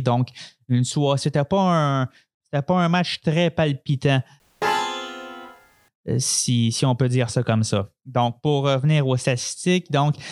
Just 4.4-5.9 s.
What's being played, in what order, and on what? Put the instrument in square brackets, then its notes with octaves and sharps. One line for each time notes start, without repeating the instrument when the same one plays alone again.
[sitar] B3 C4 F4 [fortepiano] G#4 A5 B5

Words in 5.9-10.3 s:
Euh, Si, on peut dire ça comme ça. Donc, pour revenir aux statistiques, donc